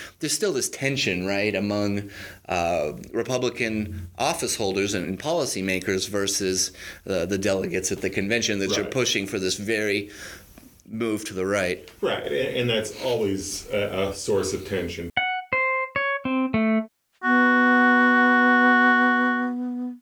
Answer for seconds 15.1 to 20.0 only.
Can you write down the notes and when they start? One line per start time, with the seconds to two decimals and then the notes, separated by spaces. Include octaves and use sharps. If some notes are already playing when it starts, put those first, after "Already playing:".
15.17 F#5
15.53 C5
15.96 C#5
16.25 C4
16.54 A3
17.24 B3 F#4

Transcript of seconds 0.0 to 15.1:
there's still this tension, right, among uh, Republican office holders and policymakers versus uh, the delegates at the convention that are pushing for this very move to the right. Right, and that's always a, source of tension.